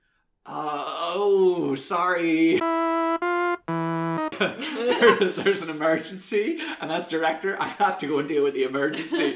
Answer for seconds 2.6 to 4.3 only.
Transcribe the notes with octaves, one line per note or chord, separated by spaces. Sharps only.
E4
F4
E3
D#4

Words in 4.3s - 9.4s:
There's an emergency, and as director, I have to go and deal with the emergency.